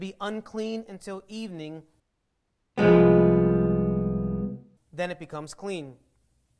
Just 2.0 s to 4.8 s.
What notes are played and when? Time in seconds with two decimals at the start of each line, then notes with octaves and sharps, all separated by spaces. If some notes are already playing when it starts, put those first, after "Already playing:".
2.78 C2 F3 G#3 B3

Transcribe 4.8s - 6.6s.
then it becomes clean.